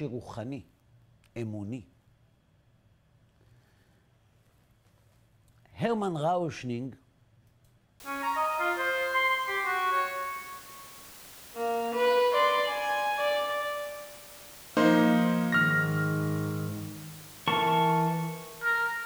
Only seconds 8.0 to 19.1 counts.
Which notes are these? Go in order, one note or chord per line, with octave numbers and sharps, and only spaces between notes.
C#4
A#5
D#5
F4
C5
C6
C6
G4
F#4
C#5
A#3
B4
D5 C6
G#5
D5
F3 A#3 D#4 C5
G#2 D#3 F6 A#6
E3 A#4 A5 C#6
A#4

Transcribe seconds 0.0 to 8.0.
רוחני, אמוני. הרמן ראושנינג,